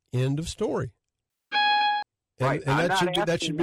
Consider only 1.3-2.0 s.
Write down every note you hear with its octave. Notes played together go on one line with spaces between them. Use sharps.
G#5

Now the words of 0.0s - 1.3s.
End of story.